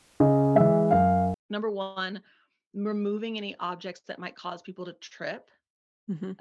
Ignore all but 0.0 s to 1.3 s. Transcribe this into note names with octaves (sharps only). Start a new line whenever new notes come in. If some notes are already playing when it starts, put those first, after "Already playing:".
C#3 D#5
E3 G#3 E5
F#2 F5